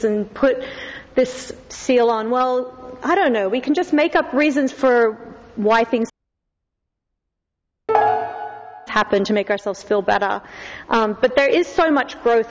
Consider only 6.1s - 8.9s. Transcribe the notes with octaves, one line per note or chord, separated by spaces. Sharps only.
A4
G#5
F5
F#5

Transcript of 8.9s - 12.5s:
happen to make ourselves feel better. Um, but there is so much growth.